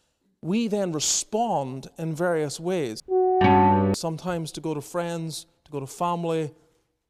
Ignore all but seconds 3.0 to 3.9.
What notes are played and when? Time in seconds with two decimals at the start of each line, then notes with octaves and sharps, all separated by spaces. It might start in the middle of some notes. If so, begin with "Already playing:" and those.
3.11 F#4
3.41 G2 C#4